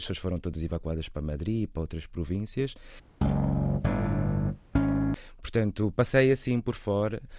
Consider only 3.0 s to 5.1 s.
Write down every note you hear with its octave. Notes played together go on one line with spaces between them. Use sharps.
F#1 C#2
G1 A2 D3
G#1 C#4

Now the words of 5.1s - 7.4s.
Portanto, passei assim por fora.